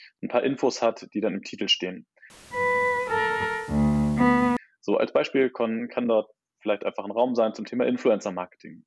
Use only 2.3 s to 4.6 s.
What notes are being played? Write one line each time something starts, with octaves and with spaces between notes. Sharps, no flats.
B4
A4 A#4
D2
B3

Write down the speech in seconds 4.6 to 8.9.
So als Beispiel kann, kann dort vielleicht einfach ein Raum sein zum Thema Influencer Marketing